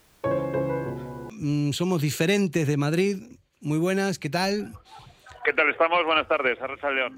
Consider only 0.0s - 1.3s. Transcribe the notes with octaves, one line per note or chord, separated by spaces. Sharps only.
C#2 C#3 E3 C#5
C5
C#5
C#2 C#3 E3 C5
B4
C#2 B2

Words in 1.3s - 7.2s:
Mm, somos diferentes de Madrid. Muy buenas, ¿qué tal? ¿Qué tal estamos? Buenas tardes, Arrocha León.